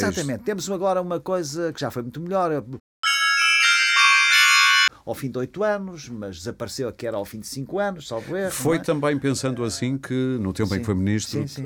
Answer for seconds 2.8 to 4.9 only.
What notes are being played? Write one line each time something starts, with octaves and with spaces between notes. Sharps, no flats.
E6 F6 G#6 C#7 F7
E6 D7 E7
F6 G6 A#6 C7 E7 F7
C#6 D6 G6 A#6 D7 D#7
F#6 A6 C#7 F#7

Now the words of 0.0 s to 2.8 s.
Exatamente. Temos agora uma coisa que já foi muito melhor